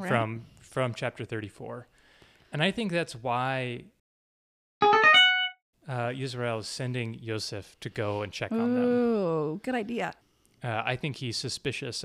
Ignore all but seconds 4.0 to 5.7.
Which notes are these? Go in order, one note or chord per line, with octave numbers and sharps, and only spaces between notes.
G#4
A4
D#5
F#5